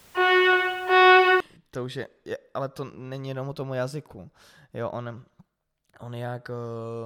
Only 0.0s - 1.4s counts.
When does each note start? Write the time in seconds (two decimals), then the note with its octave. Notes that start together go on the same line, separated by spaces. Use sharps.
0.17 F#4
0.89 F#4